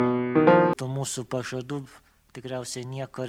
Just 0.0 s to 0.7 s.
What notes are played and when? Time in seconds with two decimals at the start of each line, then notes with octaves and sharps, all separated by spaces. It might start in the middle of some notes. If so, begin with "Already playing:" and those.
Already playing: B2
0.35 D#3
0.47 F3